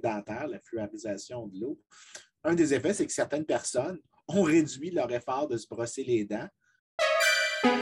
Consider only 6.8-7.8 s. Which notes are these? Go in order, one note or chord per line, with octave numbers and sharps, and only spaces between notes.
C#5 D#5 E5
F#6 G6 A6 B6 D7
B3 G#4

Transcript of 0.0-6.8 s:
dentaire, la fluorisation de l'eau, un des effets, c'est que certaines personnes ont réduit leur effort de se brosser les dents,